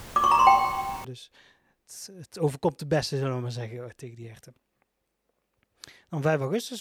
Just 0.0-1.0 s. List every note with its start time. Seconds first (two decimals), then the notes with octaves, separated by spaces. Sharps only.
0.16 D6
0.24 C#6
0.31 A#5
0.39 C6
0.47 G5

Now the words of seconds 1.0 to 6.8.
Dus het, het, overkomt de beste, zullen we maar zeggen, tegen die herten. Dan 5 augustus.